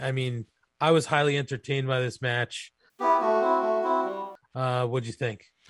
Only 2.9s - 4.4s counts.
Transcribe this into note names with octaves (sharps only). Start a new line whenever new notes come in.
B3 E4 G4
A3 F#4
C4 E4
A3
C4 E4
G3